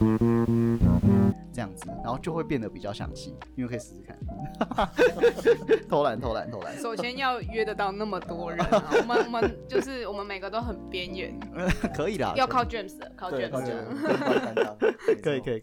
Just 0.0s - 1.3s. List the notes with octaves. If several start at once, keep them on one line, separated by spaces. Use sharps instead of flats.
A2
A#2
A#2
A#1 F2 A#2
G2 A#2 D3 G3